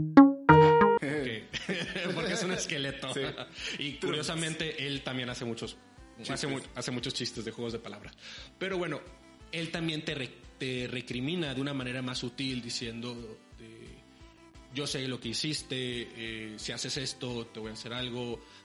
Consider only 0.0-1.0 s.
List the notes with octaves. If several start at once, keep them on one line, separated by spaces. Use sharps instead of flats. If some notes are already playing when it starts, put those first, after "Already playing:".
Already playing: D#3
C#4
D#3 A#4
G#3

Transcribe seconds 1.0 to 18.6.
Porque, es un esqueleto. y curiosamente, él también hace muchos, hace, muchos chistes de juegos de palabras. Pero bueno, él también te, te recrimina de una manera más sutil diciendo yo sé lo que hiciste, eh, si haces esto te voy a hacer algo,